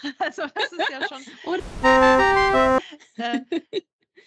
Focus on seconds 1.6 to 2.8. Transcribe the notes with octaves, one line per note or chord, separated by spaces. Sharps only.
C4 A#5
A5
G4 A#5
C6
C4 E5